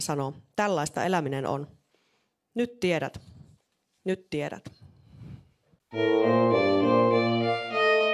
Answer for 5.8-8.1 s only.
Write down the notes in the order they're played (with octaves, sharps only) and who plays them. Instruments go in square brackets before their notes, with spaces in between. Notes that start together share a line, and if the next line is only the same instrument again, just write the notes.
[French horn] A2 [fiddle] A#4
[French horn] A#2 [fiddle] C5
[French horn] G2 [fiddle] D5
[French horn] A#2 [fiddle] C5
[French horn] A#2 [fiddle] D5
[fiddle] F5
[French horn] A3 [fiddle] D#5